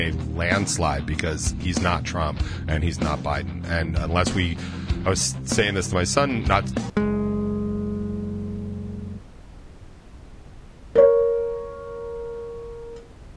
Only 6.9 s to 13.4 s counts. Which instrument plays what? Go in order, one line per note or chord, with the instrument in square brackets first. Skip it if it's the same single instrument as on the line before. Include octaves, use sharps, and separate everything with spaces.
[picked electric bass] F#1 G#3
[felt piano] A#4 C#5